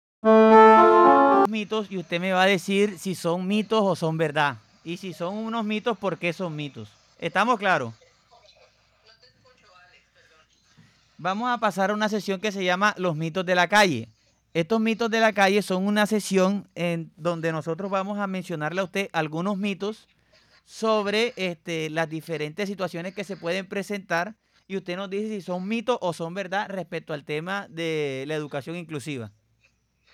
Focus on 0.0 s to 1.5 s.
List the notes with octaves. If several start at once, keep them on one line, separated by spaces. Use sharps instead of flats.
A3
A4
F4
C#4
G4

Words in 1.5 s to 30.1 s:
mitos y usted me va a decir si son mitos o son verdad. Y si son unos mitos, ¿por qué son mitos? ¿Estamos claros? Vamos a pasar a una sesión que se llama Los mitos de la calle. Estos mitos de la calle son una sesión en donde nosotros vamos a mencionarle a usted algunos mitos sobre este, las diferentes situaciones que se pueden presentar y usted nos dice si son mitos o son verdad respecto al tema de la educación inclusiva.